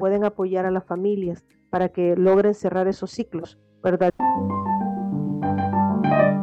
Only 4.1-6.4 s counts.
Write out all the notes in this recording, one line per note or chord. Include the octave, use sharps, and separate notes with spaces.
C4 A5
G2
G3 C6
G3 A5
A#3 G5
G3
D3
D3
G2 G5
G2 G5
G3 A5
D2
D3 G5
D#5
G3 D5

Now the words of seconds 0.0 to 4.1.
Pueden apoyar a las familias para que logren cerrar esos ciclos, ¿verdad?